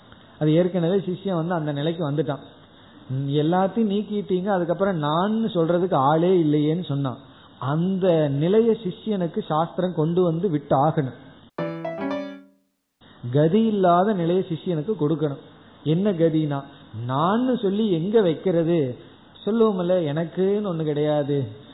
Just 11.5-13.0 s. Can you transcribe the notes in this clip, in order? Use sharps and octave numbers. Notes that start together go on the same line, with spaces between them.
E3 D5
E5
G3 C#4
D5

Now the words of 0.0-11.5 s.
அது ஏற்கனவே சிஷ்யன் வந்து அந்த நிலைக்கு வந்துட்டான். எல்லாத்தையும் நீக்கிட்டீங்க அதுக்கப்புறம் நான் சொல்றதுக்கு ஆளே இல்லையேன்னு சொன்னான். அந்த நிலைய சிஷ்யனுக்கு சாஸ்திரம் கொண்டு வந்து விட்டு ஆகணும்